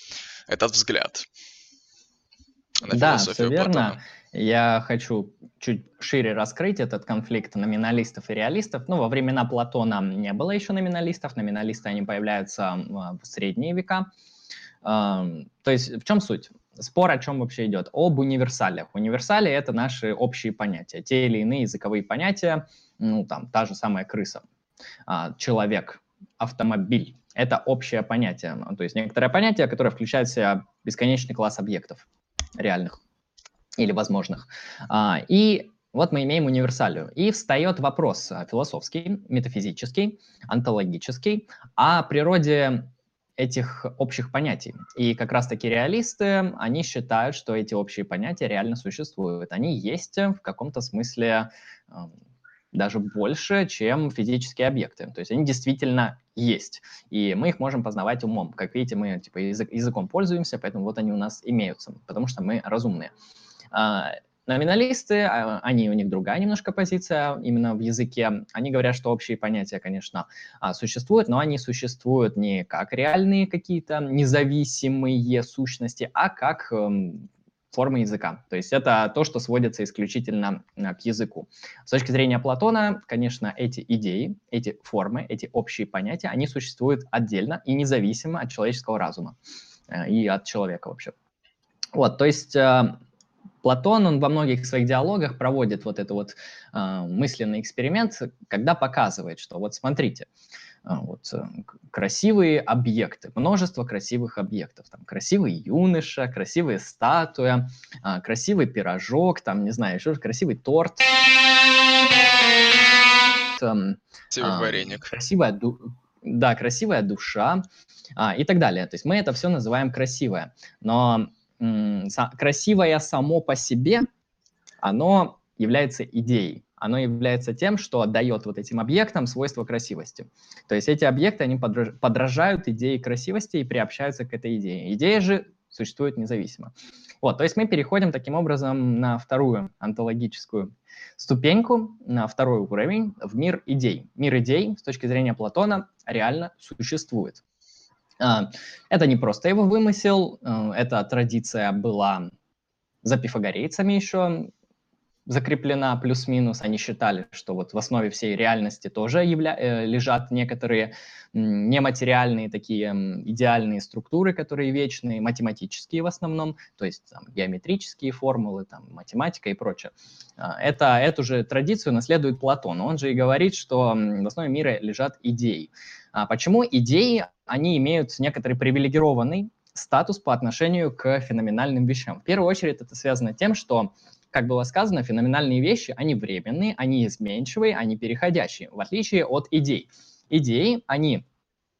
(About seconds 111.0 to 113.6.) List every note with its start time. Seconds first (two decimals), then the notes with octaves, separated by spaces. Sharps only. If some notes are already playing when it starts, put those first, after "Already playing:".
Already playing: C4
112.12 B3
112.42 A#3
112.71 B3